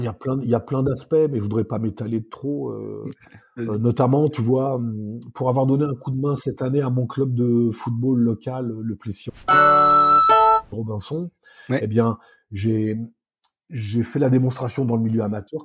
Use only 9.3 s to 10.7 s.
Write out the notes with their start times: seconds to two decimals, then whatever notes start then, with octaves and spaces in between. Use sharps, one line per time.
9.48 D3 F#3 F#5 E6
10.29 A4 E5